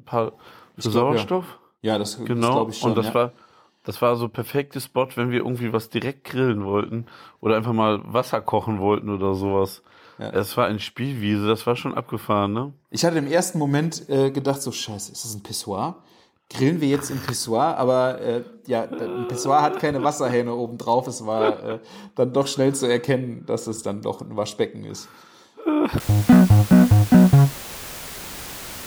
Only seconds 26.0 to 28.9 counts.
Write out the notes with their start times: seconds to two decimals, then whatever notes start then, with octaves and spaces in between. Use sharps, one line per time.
26.09 G#2
26.29 F#3 B3
26.50 G#2
26.71 F#3 B3
26.91 G#2
27.12 F#3 B3
27.33 C#3